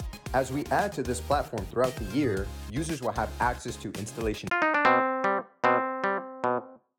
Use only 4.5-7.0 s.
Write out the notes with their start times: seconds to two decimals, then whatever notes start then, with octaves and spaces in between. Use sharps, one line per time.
4.51 F4
4.62 D#4
4.74 D4
4.85 B2 C4
5.24 G3
5.64 B2 C4
6.04 G3
6.44 B2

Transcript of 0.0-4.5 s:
As we add to this platform throughout the year, users will have access to installation